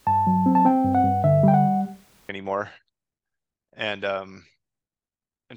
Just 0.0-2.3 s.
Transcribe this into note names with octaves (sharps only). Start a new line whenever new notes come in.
G2 A5
F#3
C4
A5
C4 G5
G2
F#5
G2
D3 E5
G3 G5
F#5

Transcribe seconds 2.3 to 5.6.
anymore, and um, in